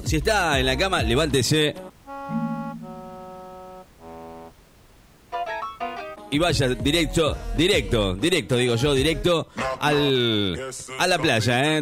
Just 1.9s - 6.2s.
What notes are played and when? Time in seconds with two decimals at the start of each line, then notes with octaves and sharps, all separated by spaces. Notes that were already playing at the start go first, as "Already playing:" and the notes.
2.06 C#4
2.29 E3 A3 A#3
2.81 F#3
3.98 E2
5.32 F4 B4 D5 F5
5.46 E4 A4 G#5 A#5
5.62 C#6 E6
5.80 B3 F4 A#4
5.96 D#4 F#4 G4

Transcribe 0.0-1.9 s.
Si está en la cama, levántese